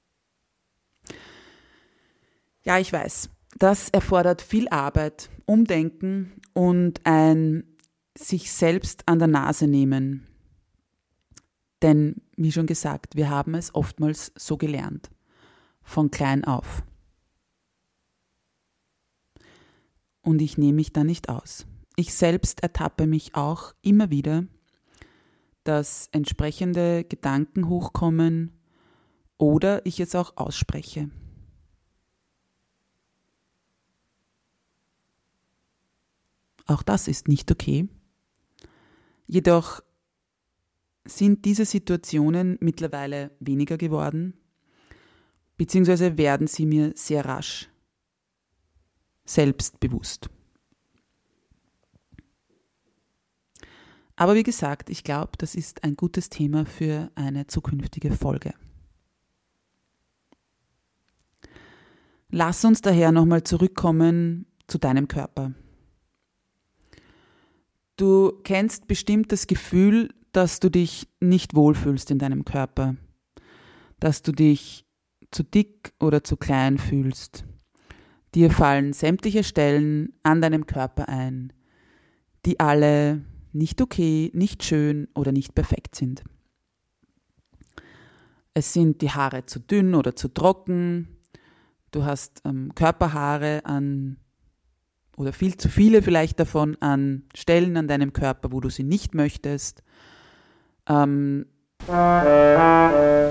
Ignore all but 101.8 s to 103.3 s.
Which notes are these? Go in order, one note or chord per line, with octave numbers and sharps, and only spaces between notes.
F3
D3
E3
D3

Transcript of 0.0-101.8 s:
Ja, ich weiß, das erfordert viel Arbeit, Umdenken und ein sich selbst an der Nase nehmen. Denn, wie schon gesagt, wir haben es oftmals so gelernt, von klein auf. Und ich nehme mich da nicht aus. Ich selbst ertappe mich auch immer wieder, dass entsprechende Gedanken hochkommen oder ich es auch ausspreche. Auch das ist nicht okay. Jedoch sind diese Situationen mittlerweile weniger geworden, beziehungsweise werden sie mir sehr rasch selbstbewusst. Aber wie gesagt, ich glaube, das ist ein gutes Thema für eine zukünftige Folge. Lass uns daher nochmal zurückkommen zu deinem Körper. Du kennst bestimmt das Gefühl, dass du dich nicht wohlfühlst in deinem Körper, dass du dich zu dick oder zu klein fühlst. Dir fallen sämtliche Stellen an deinem Körper ein, die alle nicht okay, nicht schön oder nicht perfekt sind. Es sind die Haare zu dünn oder zu trocken. Du hast ähm, Körperhaare an oder viel zu viele vielleicht davon an Stellen an deinem Körper, wo du sie nicht möchtest. Ähm,